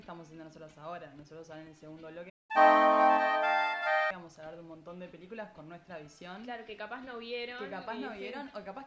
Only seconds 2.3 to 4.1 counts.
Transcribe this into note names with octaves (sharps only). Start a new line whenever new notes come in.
A5
A3 C4 D#4 D#5 G5
G5
A5
D#5 G5
F5 A5
F5
D#5 G5